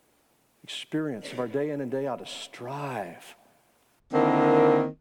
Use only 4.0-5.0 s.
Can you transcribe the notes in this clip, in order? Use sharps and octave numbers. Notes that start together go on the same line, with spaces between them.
D3 D#3 A#3 C4 E4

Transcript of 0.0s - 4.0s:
experience of our day in and day out to strive,